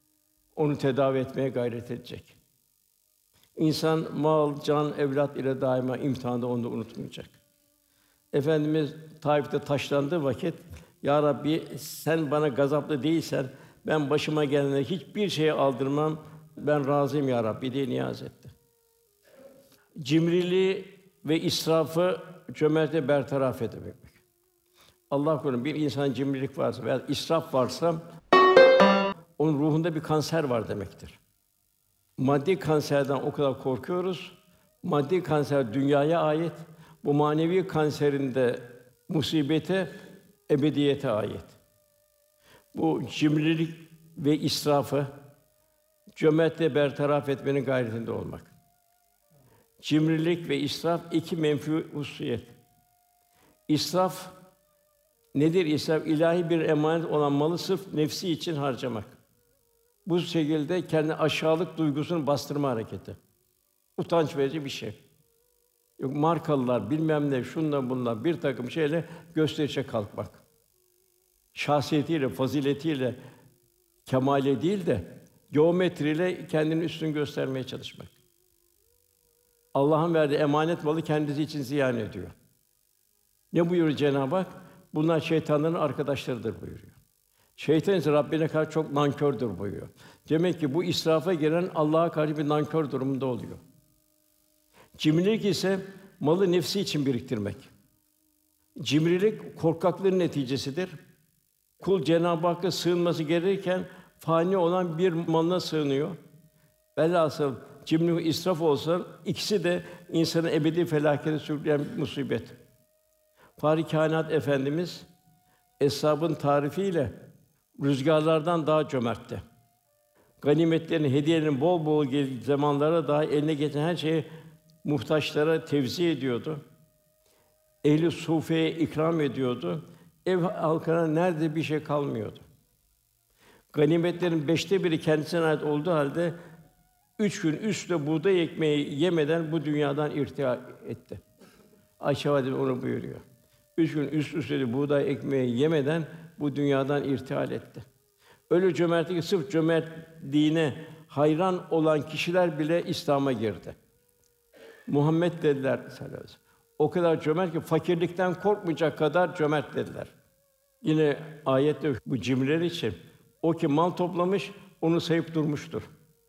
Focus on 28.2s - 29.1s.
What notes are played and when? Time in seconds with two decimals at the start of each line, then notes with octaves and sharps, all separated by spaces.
28.33 F#4
28.57 C5
28.80 G3